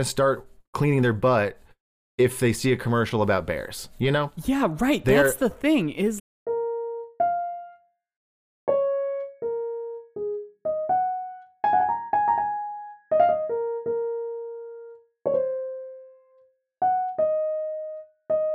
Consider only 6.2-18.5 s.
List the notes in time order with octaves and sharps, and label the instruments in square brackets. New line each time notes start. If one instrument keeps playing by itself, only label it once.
[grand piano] A#4
F5
C#5
A#4
G#4
D#5
F#5
G#5
F#5
G#5
A#5
G#5
A#5
G#5
D#5
F5
D#5
A#4
A#4
C#5
C5
F#5
D#5
D#5